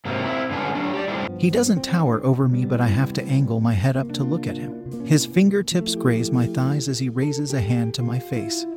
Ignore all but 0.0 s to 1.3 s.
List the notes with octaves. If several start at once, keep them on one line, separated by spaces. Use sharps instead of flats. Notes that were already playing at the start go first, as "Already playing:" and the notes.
G#2 C3 F#3 A#3 C4
C4 E4
G2 D3 G#3 B3 C#4 A5
F#3 D4
G4 D5
A2 G3 G#3 C4 D4 E4